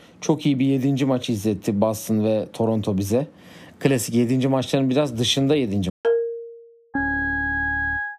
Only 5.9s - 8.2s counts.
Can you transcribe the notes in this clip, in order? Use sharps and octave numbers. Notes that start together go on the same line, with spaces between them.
A#4
D1 C#4 G#5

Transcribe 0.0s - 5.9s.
Çok iyi bir 7. maç izletti Boston ve Toronto bize. Klasik 7. maçların biraz dışında 7.